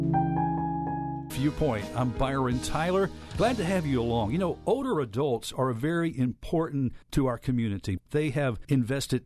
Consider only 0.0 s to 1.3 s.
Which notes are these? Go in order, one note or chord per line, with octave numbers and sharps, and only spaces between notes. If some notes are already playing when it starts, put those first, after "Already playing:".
Already playing: C#2 C#3 E3
G5
G#5
G#5
G#5